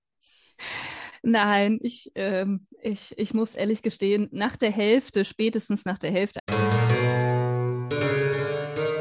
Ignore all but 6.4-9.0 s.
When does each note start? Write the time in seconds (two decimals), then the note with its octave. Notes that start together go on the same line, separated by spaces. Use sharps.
6.48 G#2
6.52 A2
6.71 A#2
6.89 B2
7.91 D3
8.01 C#3
8.33 C#3
8.39 D3
8.76 D#3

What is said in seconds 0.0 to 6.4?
Nein, ich, ähm, ich, ich muss ehrlich gestehen, nach der Hälfte, spätestens nach der Hälfte,